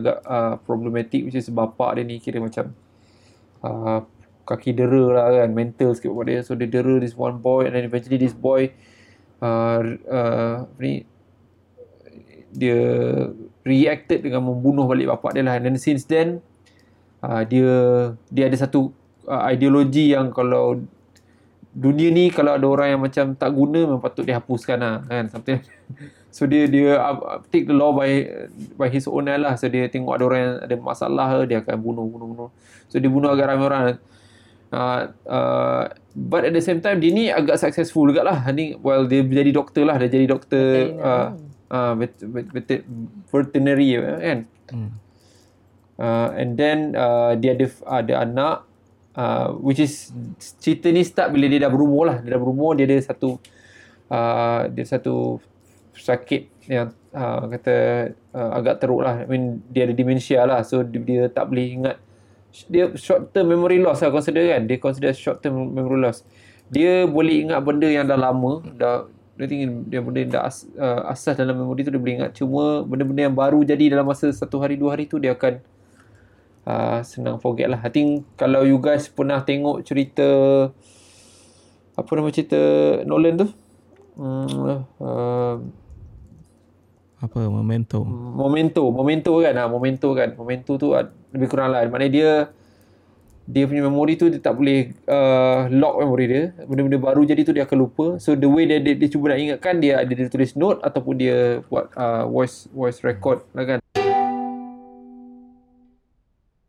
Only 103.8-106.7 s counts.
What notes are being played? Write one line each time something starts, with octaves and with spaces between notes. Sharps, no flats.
B3 G4